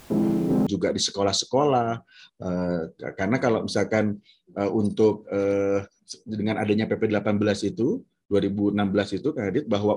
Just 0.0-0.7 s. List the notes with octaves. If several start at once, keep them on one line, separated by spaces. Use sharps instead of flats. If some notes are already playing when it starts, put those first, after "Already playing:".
D3 F3 G#3 C4 E4
D3 F3 G#3 C4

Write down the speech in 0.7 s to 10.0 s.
juga di sekolah-sekolah. Uh, karena kalau misalkan uh, untuk uh, dengan adanya PP 18 itu 2016 itu Kak Adit bahwa